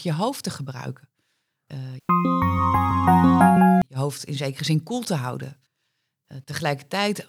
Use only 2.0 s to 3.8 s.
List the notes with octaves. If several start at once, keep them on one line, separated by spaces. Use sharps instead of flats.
F3 C6 D#6
C4
F#2 A#5 C#6
F#2
F#2 G#5 C6
F#2
F3 F#5 A#5
C4
F#3 F5 G#5
F#3 G#5